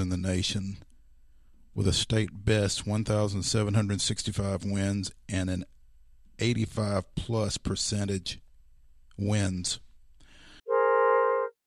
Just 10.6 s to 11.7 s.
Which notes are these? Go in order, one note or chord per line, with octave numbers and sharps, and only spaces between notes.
G#4 A#4 C5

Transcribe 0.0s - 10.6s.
in the nation with a state best 1,765 wins and an 85 plus percentage wins.